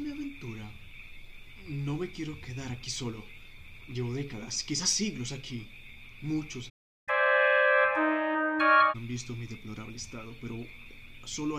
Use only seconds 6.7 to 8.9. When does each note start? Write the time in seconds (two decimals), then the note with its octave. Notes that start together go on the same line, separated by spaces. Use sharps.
7.08 C5 D5 E5 G#5
7.96 D#4
8.60 D5 D#5 G#5 C#6 F6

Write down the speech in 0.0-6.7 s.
mi aventura? No me quiero quedar aquí solo. Llevo décadas, quizás siglos aquí. Muchos